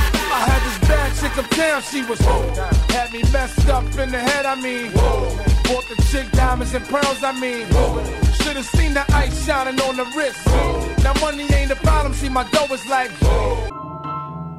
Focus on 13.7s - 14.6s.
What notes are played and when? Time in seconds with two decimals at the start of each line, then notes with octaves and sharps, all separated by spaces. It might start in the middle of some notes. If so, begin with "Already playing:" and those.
Already playing: D3 G3 D4 C6 E6
13.83 D3
14.04 D3 C6 E6
14.27 E2